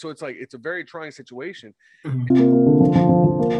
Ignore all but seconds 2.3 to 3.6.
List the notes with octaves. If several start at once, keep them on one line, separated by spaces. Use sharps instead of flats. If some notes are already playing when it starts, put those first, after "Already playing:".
Already playing: C3 F4
A#3
A#3
D3
F3
F3
F3
F3
A#3